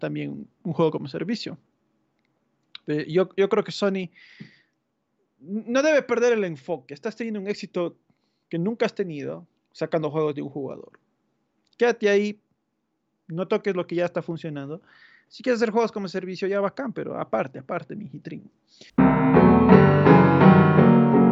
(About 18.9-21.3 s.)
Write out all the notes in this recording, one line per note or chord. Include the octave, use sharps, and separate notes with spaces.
C2 C3 D#3
E2 B2 F#3 A3
G2 D3 G3
F#2 C#3 E3
G2 D#3 F#3
D3 F#3 A#3
C#3 F#3 A#3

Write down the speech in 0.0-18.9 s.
también un juego como servicio. yo, yo creo que Sony no debe perder el enfoque. Estás teniendo un éxito que nunca has tenido sacando juegos de un jugador. Quédate ahí, no toques lo que ya está funcionando. Si quieres hacer juegos como servicio, ya bacán, pero aparte, aparte, mi hitring.